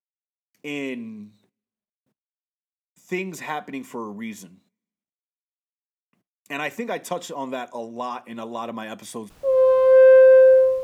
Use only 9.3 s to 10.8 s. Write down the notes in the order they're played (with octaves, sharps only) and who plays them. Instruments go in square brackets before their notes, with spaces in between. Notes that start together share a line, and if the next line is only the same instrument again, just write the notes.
[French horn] C5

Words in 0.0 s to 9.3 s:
in things happening for a reason. And I think I touched on that a lot in a lot of my episodes,